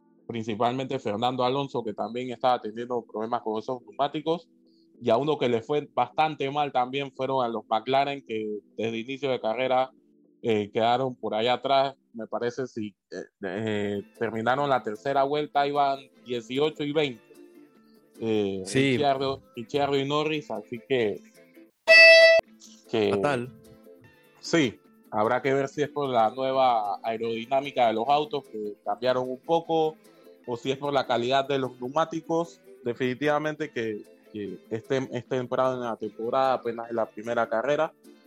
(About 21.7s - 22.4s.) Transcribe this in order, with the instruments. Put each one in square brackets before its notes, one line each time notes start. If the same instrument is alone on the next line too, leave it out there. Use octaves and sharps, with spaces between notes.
[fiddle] E5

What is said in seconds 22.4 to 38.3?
que Fatal. Sí, habrá que ver si es por la nueva aerodinámica de los autos que cambiaron un poco o si es por la calidad de los neumáticos. Definitivamente que, que este, este temprano en la temporada, apenas en la primera carrera.